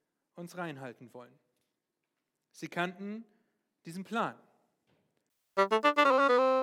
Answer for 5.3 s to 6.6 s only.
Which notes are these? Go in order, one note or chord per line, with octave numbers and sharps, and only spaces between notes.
G3
A3
D4
D4
C#4
C4
C#4
B3
C4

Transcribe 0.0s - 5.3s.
uns reinhalten wollen. Sie kannten diesen Plan.